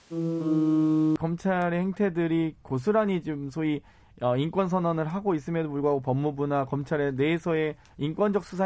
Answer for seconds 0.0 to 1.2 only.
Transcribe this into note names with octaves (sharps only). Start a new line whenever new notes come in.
E3
D#3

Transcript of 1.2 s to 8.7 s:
검찰의 행태들이 고스란히 좀 소위 어, 인권 선언을 하고 있음에도 불구하고 법무부나 검찰의 내에서의 인권적 수사